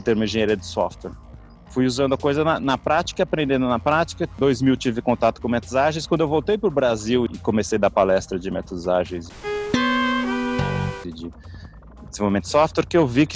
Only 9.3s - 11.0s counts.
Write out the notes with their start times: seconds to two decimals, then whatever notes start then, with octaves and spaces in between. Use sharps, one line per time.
9.43 G#4
9.74 B3 C5 C#5
10.25 G4 B4
10.58 F#1